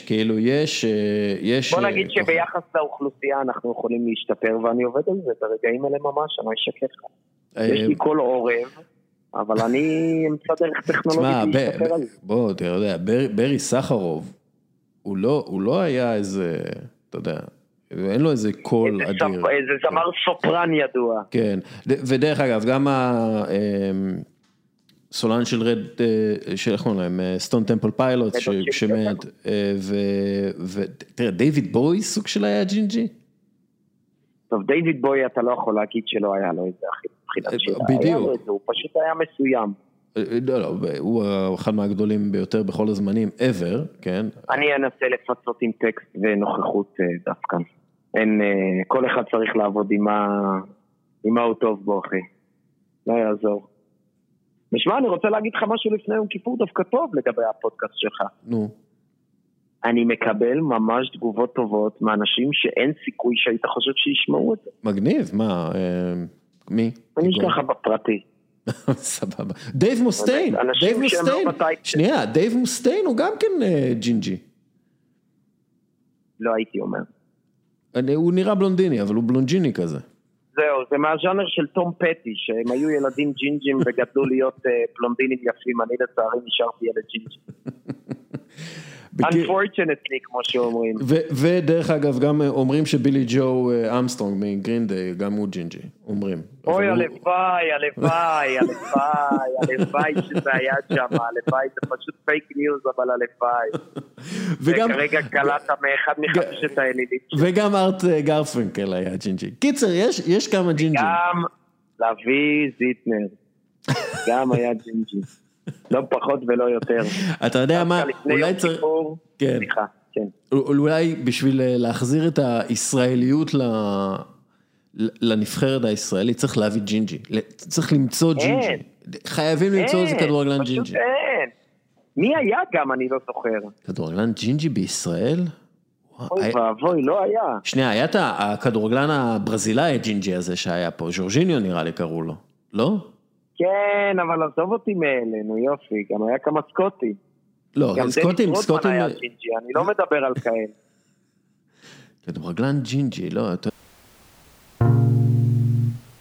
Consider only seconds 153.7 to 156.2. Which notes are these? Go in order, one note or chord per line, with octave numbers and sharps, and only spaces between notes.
A#2 C#3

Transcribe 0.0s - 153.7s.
כאילו, יש, אה, יש... בוא אה, נגיד שביחס לאוכלוסייה אנחנו יכולים להשתפר, ואני עובד על זה ברגעים אלה ממש, אני לא אשקר לך. אה, יש לי קול עורב, אבל אני אמצא דרך טכנולוגית להשתפר על זה. בוא, אתה יודע, בר- ברי סחרוב, הוא לא, הוא לא היה איזה, אתה יודע, אין לו איזה קול איזה אדיר. ספ- איזה זמר סופרן ידוע. כן, ודרך אגב, גם הסולן של רד, אה, של איך קוראים להם, Stone Temple Pilots, שמת, אה, ותראה, דיוויד בוי סוג של היה ג'ינג'י? טוב, דיוויד בוי אתה לא יכול להגיד שלא היה לו איזה אחי מבחינת אה, שירה. בדיוק. הוא פשוט היה מסוים. אה, לא, לא, הוא אחד מהגדולים ביותר בכל הזמנים ever, כן? אני אנסה לפצות עם טקסט ונוכחות אה, דווקא. אין, אה, כל אחד צריך לעבוד עם מה, עם מה הוא טוב בו, אחי. לא יעזור. נשמע, אני רוצה להגיד לך משהו לפני יום כיפור דווקא טוב לגבי הפודקאסט שלך. נו, אני מקבל ממש תגובות טובות מאנשים שאין סיכוי שהיית חושב שישמעו את זה. מגניב, מה, אה, מי? אני אשלח לך בפרטי. סבבה. דייב מוסטיין, אנשים דייב מוסטיין, לא בטייפ. שנייה, דייב מוסטיין הוא גם כן אה, ג'ינג'י. לא הייתי אומר. הוא נראה בלונדיני, אבל הוא בלונג'יני כזה. זהו, זה מהז'אנר של תום פטי, שהם היו ילדים ג'ינג'ים וגדלו להיות אה, בלונדינים יפים, אני לצערי נשארתי ילד ג'ינג'י. Unfortunately, כמו שאומרים. ודרך אגב, גם אה, אומרים שבילי ג'ו אה, אמסטרונג מ Green Day, גם הוא ג'ינג'י, אומרים. אוי, הלוואי, הלוואי, הלוואי, הלוואי שזה היה שם, הלוואי, זה פשוט fake news, אבל הלוואי. וגם- וכרגע קלטת מאחד מחמשת האלילים. וגם ארט אה, גרפנקל היה ג'ינג'י. קיצר, יש, יש כמה ג'ינג'ים. גם לביא זיטנר, גם היה ג'ינג'י. לא פחות ולא יותר. אתה יודע מה, אולי צריך... כן. סליחה, כן. אולי בשביל אה, להחזיר את הישראליות ל- לנבחרת הישראלית צריך להביא ג'ינג'י, צריך למצוא ג'ינג'י, חייבים למצוא איזה אין, כדורגלן פשוט ג'ינג'י. אין. מי היה גם, אני לא זוכר. כדורגלן ג'ינג'י בישראל? אוי היה- ואבוי, לא היה. שנייה, היה את הכדורגלן הברזילאי הג'ינג'י הזה שהיה פה, ז'ורג'יניו נראה לי קראו לו, לא? כן, אבל עזוב אותי מאלה, יופי, גם היה כמה סקוטים. לא, גם סקוטים, סקוטים, אני לא מדבר על כאלה. כדורגלן ג'ינג'י, לא, אתה